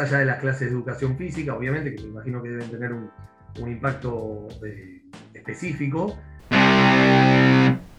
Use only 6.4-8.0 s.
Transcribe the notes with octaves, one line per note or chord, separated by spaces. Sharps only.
C2 C3